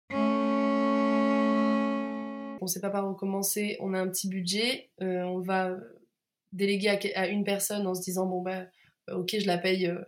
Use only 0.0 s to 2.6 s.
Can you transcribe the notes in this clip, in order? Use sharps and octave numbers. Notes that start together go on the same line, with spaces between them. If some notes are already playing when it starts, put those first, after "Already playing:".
A3 C#4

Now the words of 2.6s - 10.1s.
qu'on sait pas par où commencer. On a un petit budget, euh, on va déléguer à, une personne en se disant bon bah euh, ok je la paye,